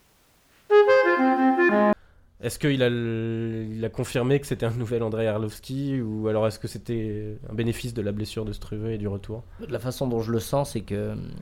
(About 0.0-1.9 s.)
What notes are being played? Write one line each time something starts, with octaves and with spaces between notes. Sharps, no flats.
G#4
C5
F4
C4
C4
F4
G#3